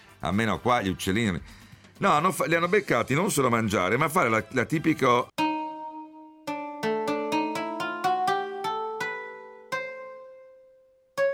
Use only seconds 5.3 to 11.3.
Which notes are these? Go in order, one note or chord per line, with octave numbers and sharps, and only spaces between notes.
D#4
D4
A3
D4
D#4
E4
F4
F#4
G4
A4
B4
C5
C#5